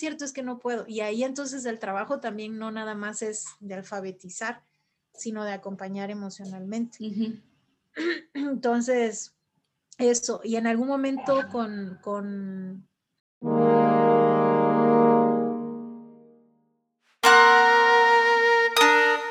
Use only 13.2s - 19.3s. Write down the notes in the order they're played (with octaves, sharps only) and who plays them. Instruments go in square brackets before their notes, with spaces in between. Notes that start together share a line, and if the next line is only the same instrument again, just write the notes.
[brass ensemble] D#3 G3 G#3 A#3
[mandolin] A#3 C4 F#5 [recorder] A#4
[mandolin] D4 D#6 [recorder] A#4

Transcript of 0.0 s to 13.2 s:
cierto, es que no puedo. Y ahí entonces el trabajo también no nada más es de alfabetizar, sino de acompañar emocionalmente. Entonces, eso, y en algún momento con, con,